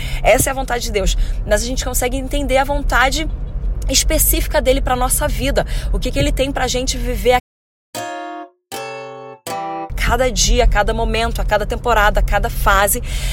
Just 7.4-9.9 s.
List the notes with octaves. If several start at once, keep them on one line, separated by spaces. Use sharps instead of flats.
D#4 F4 C#5
C3 A4 C#5
E3 G3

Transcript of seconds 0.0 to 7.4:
Essa é a vontade de Deus. Mas a gente consegue entender a vontade específica dele para nossa vida, o que, que ele tem para a gente viver a